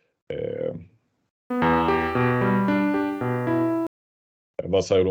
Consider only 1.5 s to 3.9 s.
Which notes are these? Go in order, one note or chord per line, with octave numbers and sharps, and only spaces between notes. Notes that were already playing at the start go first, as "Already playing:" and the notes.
Already playing: B3
E2
G4
B2
G3
D4
G4
B2
E4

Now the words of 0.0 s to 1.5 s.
Eh,